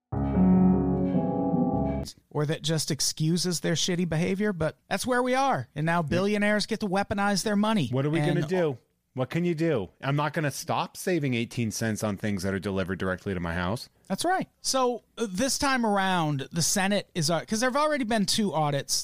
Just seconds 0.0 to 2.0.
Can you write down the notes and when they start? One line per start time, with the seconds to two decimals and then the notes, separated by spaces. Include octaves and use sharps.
0.12 C#2
0.33 C#3 F#3
0.53 C#2
0.72 C#3 F#3
0.93 C#3
1.13 E3 G3 C4
1.32 C#3
1.52 E3 G3 C4
1.73 C#2